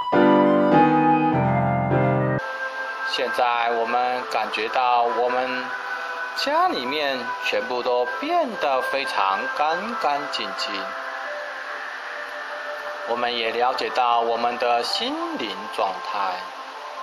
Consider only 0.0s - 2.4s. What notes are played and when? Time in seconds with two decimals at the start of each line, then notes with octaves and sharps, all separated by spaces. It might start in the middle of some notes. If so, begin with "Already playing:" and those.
Already playing: B5
0.12 D3 G3 B3 D4 F4
0.42 C6
0.57 B5
0.72 D#3 B3 D#4 G#5
1.31 F2 C3 G3 G5
1.45 F5
1.60 F5
1.90 C3 D#3 G3 C4
2.19 D#5